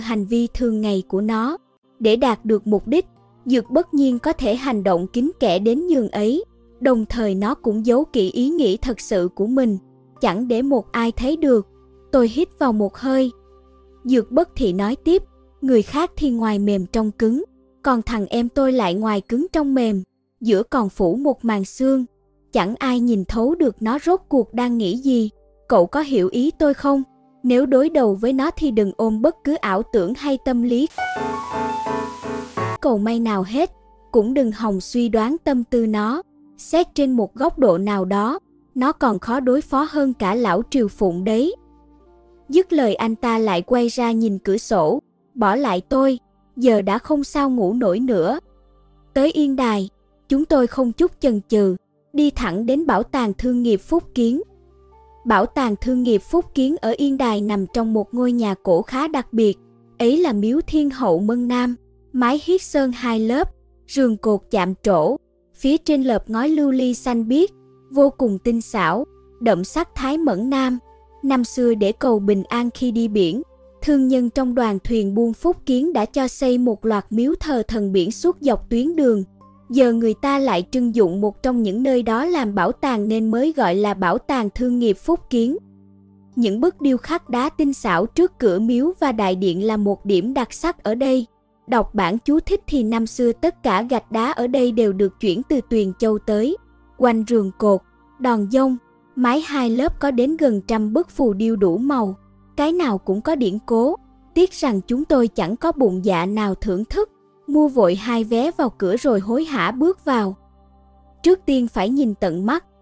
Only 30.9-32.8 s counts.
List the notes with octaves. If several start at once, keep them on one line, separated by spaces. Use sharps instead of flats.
F#5
E2 C#3 A3 A5
C#6
B5
E2 C#3 A3 A5
A5
E2 C#3 A3 B5
E2 C#3 A3
A2 F#3 A3 C#6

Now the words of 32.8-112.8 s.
cầu may nào hết. Cũng đừng hòng suy đoán tâm tư nó. Xét trên một góc độ nào đó, nó còn khó đối phó hơn cả lão triều phụng đấy. Dứt lời anh ta lại quay ra nhìn cửa sổ, bỏ lại tôi, giờ đã không sao ngủ nổi nữa. Tới Yên Đài, chúng tôi không chút chần chừ, đi thẳng đến bảo tàng thương nghiệp Phúc Kiến. Bảo tàng thương nghiệp Phúc Kiến ở Yên Đài nằm trong một ngôi nhà cổ khá đặc biệt, ấy là miếu thiên hậu Mân Nam, mái hiết sơn hai lớp, rường cột chạm trổ, phía trên lợp ngói lưu ly xanh biếc, vô cùng tinh xảo, đậm sắc thái mẫn nam. Năm xưa để cầu bình an khi đi biển, thương nhân trong đoàn thuyền buôn Phúc Kiến đã cho xây một loạt miếu thờ thần biển suốt dọc tuyến đường. Giờ người ta lại trưng dụng một trong những nơi đó làm bảo tàng nên mới gọi là Bảo tàng Thương nghiệp Phúc Kiến. Những bức điêu khắc đá tinh xảo trước cửa miếu và đại điện là một điểm đặc sắc ở đây. Đọc bản chú thích thì năm xưa tất cả gạch đá ở đây đều được chuyển từ Tuyền Châu tới. Quanh rường cột, đòn dông, mái hai lớp có đến gần trăm bức phù điêu đủ màu. Cái nào cũng có điển cố. Tiếc rằng chúng tôi chẳng có bụng dạ nào thưởng thức. Mua vội hai vé vào cửa rồi hối hả bước vào. Trước tiên phải nhìn tận mắt,